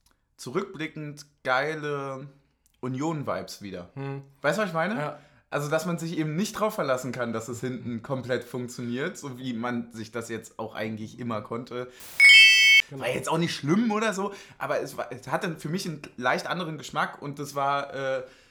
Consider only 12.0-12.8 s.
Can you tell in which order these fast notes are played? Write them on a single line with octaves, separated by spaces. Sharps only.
C#7 B6 G7 E7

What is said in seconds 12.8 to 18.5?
Genau. War jetzt auch nicht schlimm oder so, aber es, war, es hatte für mich einen leicht anderen Geschmack und das war, äh,